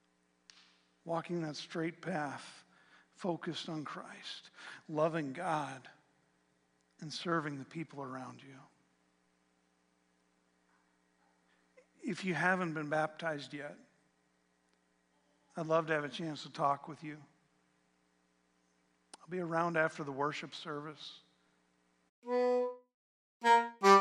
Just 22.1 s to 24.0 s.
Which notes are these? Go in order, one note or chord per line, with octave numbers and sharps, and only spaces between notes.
B3 B4
A#3 A#4
G3 G4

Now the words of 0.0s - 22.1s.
walking that straight path, focused on Christ, loving God, and serving the people around you. If you haven't been baptized yet, I'd love to have a chance to talk with you. I'll be around after the worship service.